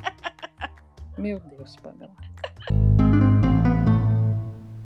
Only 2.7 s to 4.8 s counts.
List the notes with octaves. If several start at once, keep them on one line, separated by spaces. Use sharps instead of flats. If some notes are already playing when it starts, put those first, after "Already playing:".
Already playing: G#1
G#2 C4
D4
C4
A1 C4
B3
A2 A3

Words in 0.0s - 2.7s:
Meu Deus, Pamela.